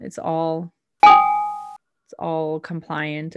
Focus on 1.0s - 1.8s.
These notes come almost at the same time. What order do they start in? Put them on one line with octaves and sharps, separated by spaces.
G#5 D#6 G5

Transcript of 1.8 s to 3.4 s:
it's all compliant